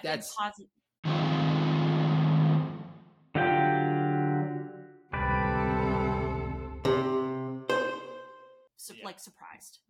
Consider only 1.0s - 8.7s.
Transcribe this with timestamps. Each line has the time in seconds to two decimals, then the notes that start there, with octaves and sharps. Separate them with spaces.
1.05 D#3 F3 G#3 A3 C4 F4
3.35 D3 F#3 F4 G4 G5
5.13 F1 C#2 C3 G3 C4 A4 B4 D5
6.85 C3
7.70 C5